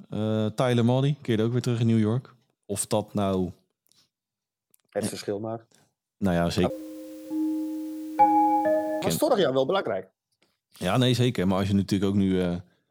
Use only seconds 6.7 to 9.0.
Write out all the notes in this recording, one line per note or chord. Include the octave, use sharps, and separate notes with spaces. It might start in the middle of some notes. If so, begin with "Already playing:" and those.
Already playing: D#4 C5
D#4 C5
D#4 C5 G#5
D#5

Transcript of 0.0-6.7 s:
eh, Tyler Moddy keerde ook weer terug in New York. Of dat nou, Het verschil maakt. nou ja, Dat zeker.